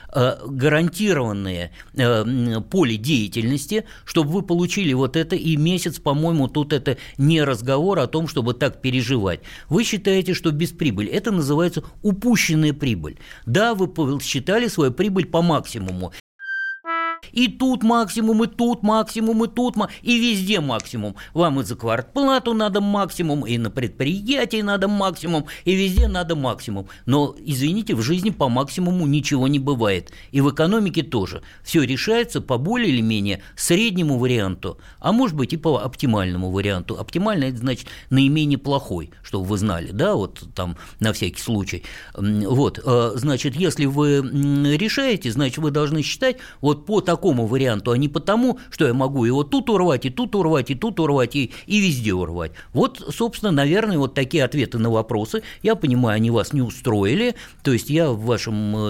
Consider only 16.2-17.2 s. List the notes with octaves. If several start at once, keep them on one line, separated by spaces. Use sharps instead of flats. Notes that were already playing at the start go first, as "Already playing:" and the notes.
G6
E4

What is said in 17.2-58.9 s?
И тут максимум, и тут тут максимум, и тут и везде максимум. Вам и за квартплату надо максимум, и на предприятии надо максимум, и везде надо максимум. Но, извините, в жизни по максимуму ничего не бывает. И в экономике тоже. Все решается по более или менее среднему варианту, а может быть и по оптимальному варианту. Оптимальный– это значит наименее плохой, чтобы вы знали, да, вот там на всякий случай. Вот, э, значит, если вы решаете, значит, вы должны считать вот по такому варианту, а не по тому, что я могу его тут урвать, и тут урвать, и тут урвать, и, и везде урвать. Вот, собственно, наверное, вот такие ответы на вопросы. Я понимаю, они вас не устроили, то есть я в вашем